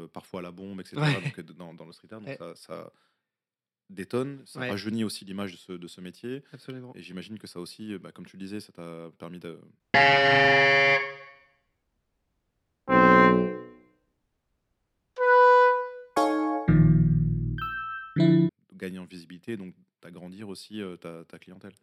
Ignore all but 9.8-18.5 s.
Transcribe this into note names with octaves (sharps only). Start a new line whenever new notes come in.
C#5 F5
B1 C4
B4
D#4 A4 C#5 F5 G#5 C#6
A1 A#2 D#3 F3
E6 G6
D3 F3 E4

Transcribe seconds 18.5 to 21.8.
de gagner en visibilité, donc d'agrandir aussi euh, ta, ta clientèle.